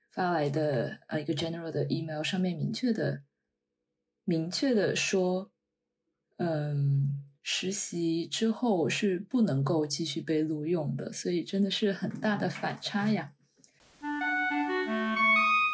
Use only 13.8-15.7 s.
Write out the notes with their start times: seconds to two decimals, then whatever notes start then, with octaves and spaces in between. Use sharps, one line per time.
14.03 D4
14.21 F#5
14.51 D4
14.68 F#4
14.87 A3
15.16 C#6
15.36 D#6